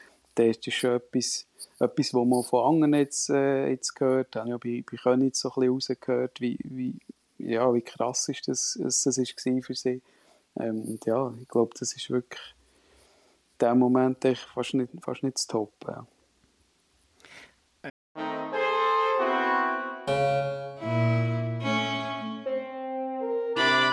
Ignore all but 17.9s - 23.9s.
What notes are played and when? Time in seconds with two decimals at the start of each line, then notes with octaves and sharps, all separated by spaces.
18.15 D#3 A3 C4 D#4
18.52 G#4 A4 C5
19.18 B3 C4 E4 F#4
20.08 C#3
20.80 A#2 E4
21.62 A3 C#4
22.46 C4
23.21 A#4
23.57 C3 D4 E4 B5 D6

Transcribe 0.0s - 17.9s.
dann ist das schon etwas, etwas, was man von anderen jetzt, äh, jetzt gehört. Ich habe ja bei, bei Königs so ein bisschen rausgehört, wie, wie, ja, wie krass ist das, das, ist für sie. Ähm, und ja, ich glaube, das ist wirklich in dem Moment echt fast nicht, fast nicht zu toppen. Ja.